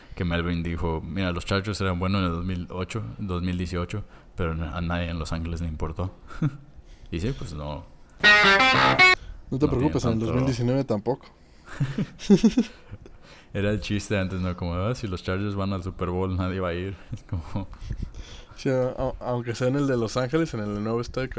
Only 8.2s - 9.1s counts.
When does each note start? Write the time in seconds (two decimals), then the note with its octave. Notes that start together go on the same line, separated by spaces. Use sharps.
8.25 G#3
8.45 G3
8.60 C4
8.74 C2
8.99 F#4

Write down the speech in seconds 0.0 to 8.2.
que Melvin dijo, mira, los Chargers eran buenos en el 2008, en 2018, pero a nadie en Los Ángeles le importó. y sí, pues no.